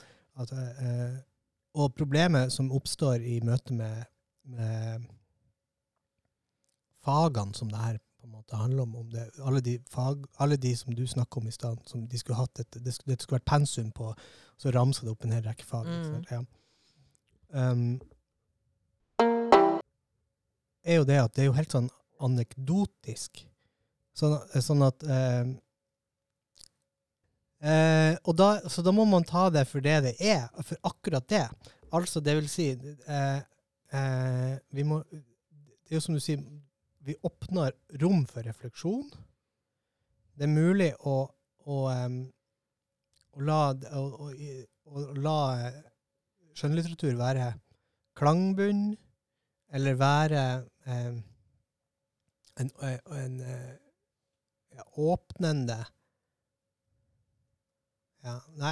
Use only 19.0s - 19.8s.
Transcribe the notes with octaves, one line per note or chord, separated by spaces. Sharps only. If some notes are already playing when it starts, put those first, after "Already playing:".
A#3
E3 G3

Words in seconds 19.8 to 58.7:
er jo det at det er jo helt sånn anekdotisk. Sånn, sånn at eh, eh, og da, Så da må man ta det for det det er, for akkurat det. Altså, det vil si eh, eh, vi må, Det er jo som du sier, vi åpner rom for refleksjon. Det er mulig å, å, å la, å, la eh, skjønnlitteratur være klangbunn, eller være en, en, ja, åpnende Ja. Nei,